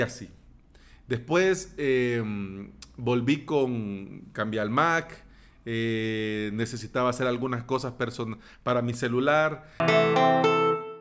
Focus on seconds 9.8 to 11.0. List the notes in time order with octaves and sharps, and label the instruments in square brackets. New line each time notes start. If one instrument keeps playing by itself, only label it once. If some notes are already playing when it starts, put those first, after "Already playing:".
Already playing: [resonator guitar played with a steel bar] E2 C3 E3
A3
C4
A4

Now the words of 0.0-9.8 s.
así. Después em, volví con, cambié al Mac, eh, necesitaba hacer algunas cosas para mi celular.